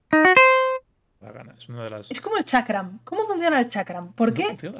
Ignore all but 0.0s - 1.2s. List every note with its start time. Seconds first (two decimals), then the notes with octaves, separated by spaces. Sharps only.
0.13 D#4
0.25 F#4
0.37 C5